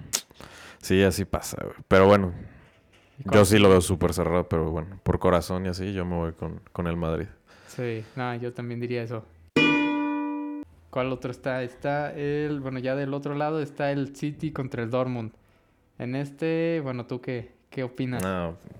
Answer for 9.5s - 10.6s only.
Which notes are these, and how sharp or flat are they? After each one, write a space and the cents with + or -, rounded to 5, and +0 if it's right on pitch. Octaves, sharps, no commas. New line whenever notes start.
D4 +5 B4 -30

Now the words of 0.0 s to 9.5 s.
Sí. sí, así pasa, güey. Pero bueno, yo sí lo veo súper cerrado, pero bueno, por corazón y así yo me voy con, con el Madrid. Sí, no, yo también diría eso.